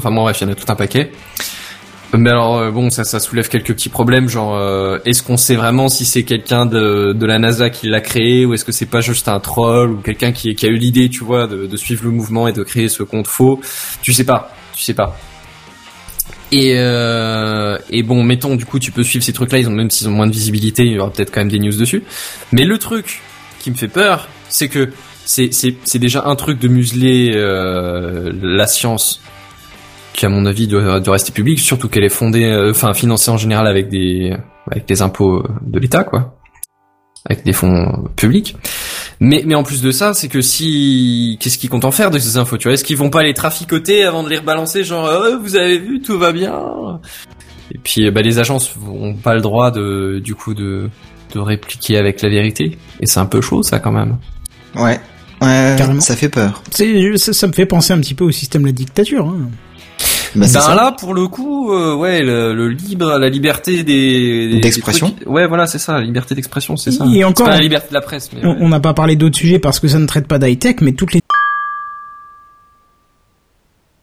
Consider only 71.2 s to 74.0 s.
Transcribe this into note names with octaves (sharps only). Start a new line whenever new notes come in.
D6 G#6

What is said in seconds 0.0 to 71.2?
Enfin bon, bref, il y en a tout un paquet. Mais alors bon, ça, ça soulève quelques petits problèmes, genre euh, est-ce qu'on sait vraiment si c'est quelqu'un de, de la NASA qui l'a créé ou est-ce que c'est pas juste un troll ou quelqu'un qui, qui a eu l'idée, tu vois, de, de suivre le mouvement et de créer ce compte faux? Tu sais pas, tu sais pas. Et, euh, et bon, mettons, du coup, tu peux suivre ces trucs-là, ils ont même s'ils ont moins de visibilité, il y aura peut-être quand même des news dessus. Mais le truc qui me fait peur, c'est que c'est c'est c'est déjà un truc de museler euh, la science qui à mon avis doit, doit rester publique, surtout qu'elle est fondée, euh, enfin financée en général avec des avec des impôts de l'État, quoi, avec des fonds publics. Mais mais en plus de ça, c'est que si qu'est-ce qu'ils comptent en faire de ces infos, tu vois? Est-ce qu'ils vont pas les traficoter avant de les rebalancer, genre Euh, vous avez vu, tout va bien? Et puis bah les agences ont pas le droit de du coup de de répliquer avec la vérité, et c'est un peu chaud ça quand même. Ouais. Ouais, Carrément. ça fait peur. C'est, ça, ça me fait penser un petit peu au système de la dictature. Hein. Bah, Ben ça. là, pour le coup, euh, ouais, le, le libre, la liberté des, D'expression. Ouais, voilà, c'est ça, la liberté d'expression, c'est ça. Et encore- pas la liberté de la presse, mais On ouais. n'a pas parlé d'autres sujets parce que ça ne traite pas d'high-tech, mais toutes les